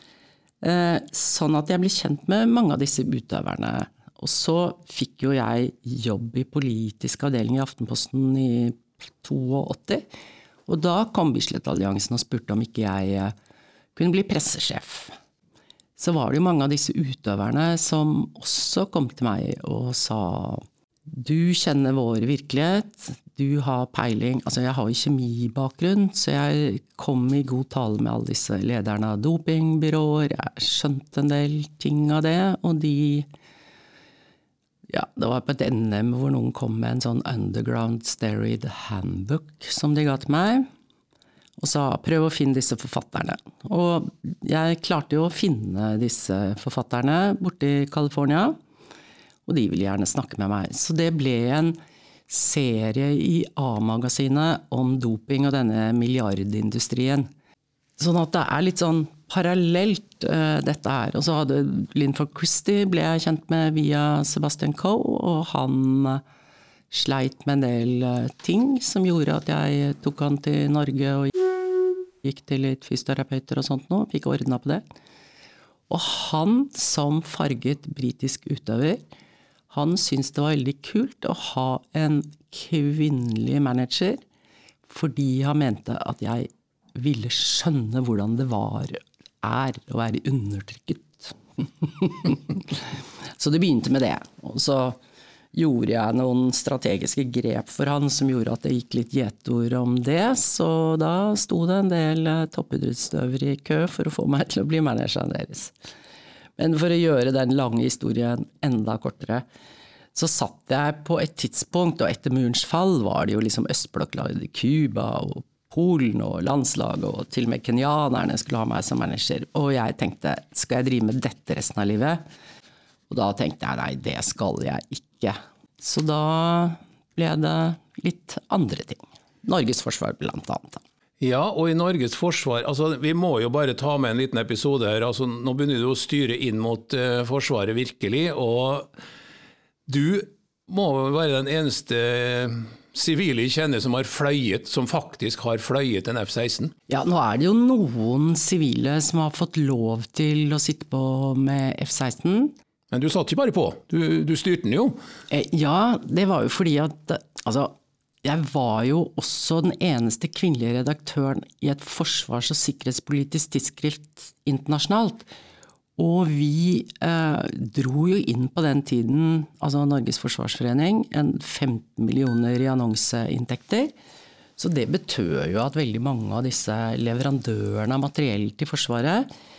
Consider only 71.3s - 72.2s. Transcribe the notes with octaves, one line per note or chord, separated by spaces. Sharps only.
F#4